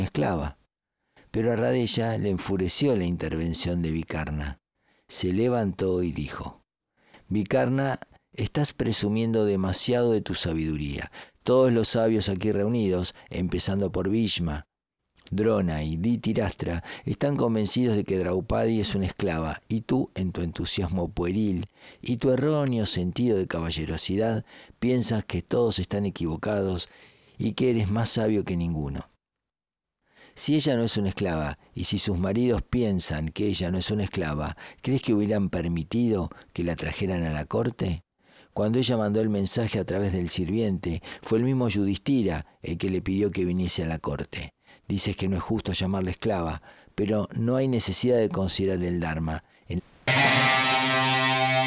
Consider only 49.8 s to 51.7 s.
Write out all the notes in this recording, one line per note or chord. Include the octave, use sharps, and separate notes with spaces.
C3
C#3
C3